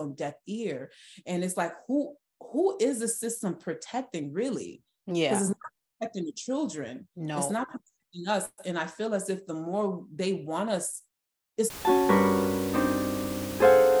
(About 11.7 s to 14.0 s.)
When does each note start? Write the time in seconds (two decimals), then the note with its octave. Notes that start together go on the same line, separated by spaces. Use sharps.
11.85 C#4 F#4 A5
12.09 G2 A#4 B4 C#6
12.74 C4 D4 D#4
13.60 G#4 A4 C5 F5 F#5 G#5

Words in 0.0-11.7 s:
on deaf ear and it's like who who is the system protecting really yeah protecting the children. No. It's not protecting us. And I feel as if the more they want us, it's